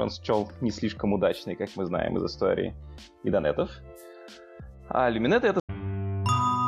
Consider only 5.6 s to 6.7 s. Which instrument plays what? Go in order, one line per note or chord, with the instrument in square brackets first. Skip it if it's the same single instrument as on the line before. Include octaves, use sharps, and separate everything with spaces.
[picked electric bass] G2
[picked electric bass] B2 [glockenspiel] B5 D#6